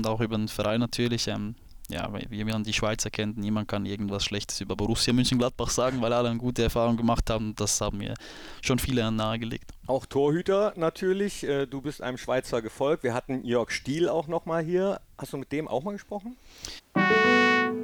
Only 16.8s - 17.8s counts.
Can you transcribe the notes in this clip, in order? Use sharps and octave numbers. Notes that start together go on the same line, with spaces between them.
G3 F#4
A3
B3